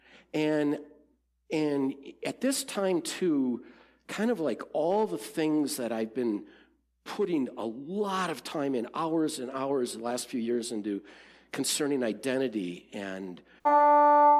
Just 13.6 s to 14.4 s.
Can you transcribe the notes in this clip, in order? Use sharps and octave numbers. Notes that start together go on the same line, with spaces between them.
D4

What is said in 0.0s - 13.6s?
And, and at this time too, kind of like all the things that I've been putting a lot of time in, hours and hours the last few years into concerning identity and